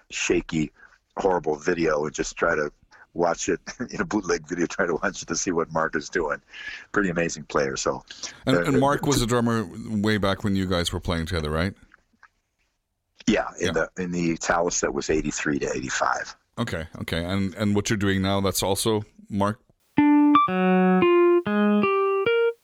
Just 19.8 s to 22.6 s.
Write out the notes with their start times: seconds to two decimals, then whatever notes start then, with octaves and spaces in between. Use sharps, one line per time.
19.98 D4
20.35 D6
20.48 F#3
21.02 F4
21.47 G#3
21.83 G4
22.26 A#4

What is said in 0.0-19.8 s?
shaky, horrible video and just try to watch it in a bootleg video, try to watch it to see what Mark is doing. Pretty amazing player. So, And, uh, and Mark was a drummer way back when you guys were playing together, right? yeah, in Yeah. the in the Talas that was eighty three to eighty five. Okay, okay. And and what you're doing now, that's also Mark